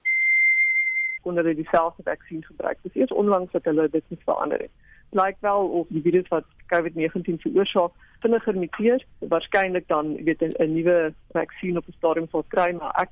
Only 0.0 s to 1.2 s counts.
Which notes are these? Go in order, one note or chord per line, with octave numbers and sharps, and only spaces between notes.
C7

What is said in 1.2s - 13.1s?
kon hulle dieselfde vaksin gebruik. Dis eers onlangs dat hulle dit moet verander het. Lyk wel of die virus wat COVID-19 veroorsaak vinniger muteer, waarskynlik dan weet 'n nuwe vaksin op 'n stadium sal kry, maar ek